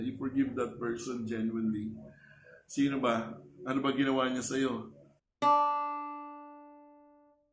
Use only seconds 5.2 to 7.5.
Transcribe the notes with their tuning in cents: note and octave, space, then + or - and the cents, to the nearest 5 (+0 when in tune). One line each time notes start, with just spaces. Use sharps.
D4 -5